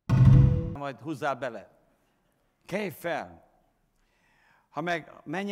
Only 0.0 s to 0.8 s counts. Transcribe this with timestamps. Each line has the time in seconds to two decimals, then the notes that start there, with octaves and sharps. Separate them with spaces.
0.09 B2
0.17 C3
0.25 G2
0.33 E3